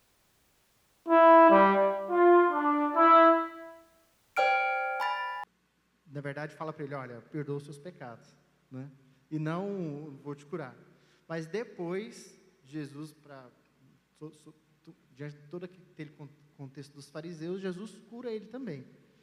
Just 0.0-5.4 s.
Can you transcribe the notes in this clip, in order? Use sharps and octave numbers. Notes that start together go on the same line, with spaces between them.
E4
G3
F4
D4
E4
C5 D5 G5 F6 D7
G#5 B5 A6